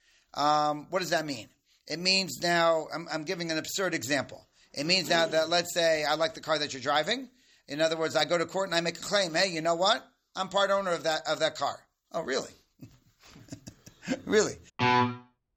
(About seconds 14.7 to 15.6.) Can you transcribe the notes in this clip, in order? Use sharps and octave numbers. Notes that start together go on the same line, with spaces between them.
B2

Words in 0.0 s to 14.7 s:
Um, what does that mean? It means now, I'm, I'm, giving an absurd example. It means now that, let's say, I like the car that you're driving. In other words, I go to court and I make a claim. Hey, you know what? I'm part owner of that, of that car. Oh, really? really?